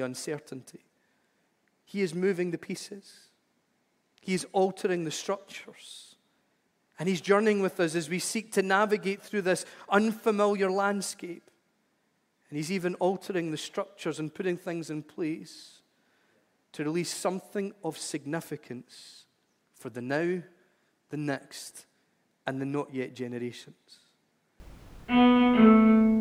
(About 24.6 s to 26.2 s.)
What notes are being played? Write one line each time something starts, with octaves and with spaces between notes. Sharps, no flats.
B3
A3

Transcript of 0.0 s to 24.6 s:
uncertainty. He is moving the pieces. He's altering the structures. And He's journeying with us as we seek to navigate through this unfamiliar landscape. And He's even altering the structures and putting things in place to release something of significance for the now, the next, and the not yet generations.